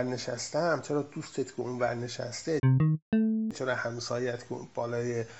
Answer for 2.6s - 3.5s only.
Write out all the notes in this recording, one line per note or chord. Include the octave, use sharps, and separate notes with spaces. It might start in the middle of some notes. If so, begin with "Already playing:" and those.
C3
D#3
A3